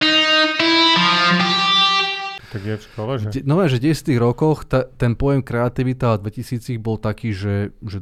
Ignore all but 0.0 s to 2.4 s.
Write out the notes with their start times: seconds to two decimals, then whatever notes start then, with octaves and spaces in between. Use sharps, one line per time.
0.02 D#4
0.60 E4
0.97 F3
1.40 G4